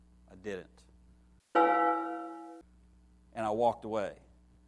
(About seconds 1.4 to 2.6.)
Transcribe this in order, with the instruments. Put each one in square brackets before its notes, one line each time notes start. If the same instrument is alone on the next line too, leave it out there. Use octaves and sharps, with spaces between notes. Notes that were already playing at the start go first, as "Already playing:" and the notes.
[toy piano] E4 B4 C#5 F5 G#5 E6